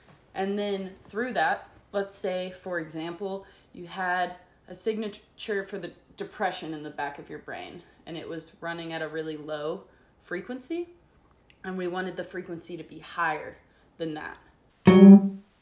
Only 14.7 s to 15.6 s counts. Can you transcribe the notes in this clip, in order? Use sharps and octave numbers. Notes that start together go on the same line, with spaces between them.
F#3 G3